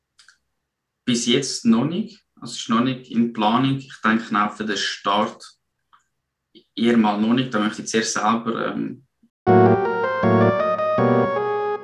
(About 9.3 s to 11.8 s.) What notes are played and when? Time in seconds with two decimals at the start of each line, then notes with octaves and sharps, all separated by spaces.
9.47 A2 F#3 A#3 F#4
9.66 G4
9.85 A#4
10.04 C5
10.23 A2 F#3 A#3 C#5
10.41 D5
10.60 D#5
10.79 D#5
10.98 B2 G3 A#3 C#5
11.36 G#4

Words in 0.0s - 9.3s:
Bis jetzt noch nicht. Also es ist noch nicht in Planung. Ich denke auch für den Start eher mal noch nicht. Da möchte ich zuerst selber ähm,